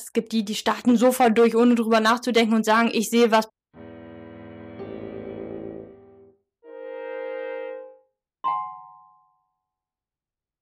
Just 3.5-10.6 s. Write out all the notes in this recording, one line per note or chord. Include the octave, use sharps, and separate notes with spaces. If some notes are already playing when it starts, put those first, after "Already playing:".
E2 G#2
A1 G4
D#4 G#4 A#4 C5
F#5 G#5 A#5 C6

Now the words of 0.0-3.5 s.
Es gibt die, die starten sofort durch, ohne drüber nachzudenken und sagen, ich sehe, was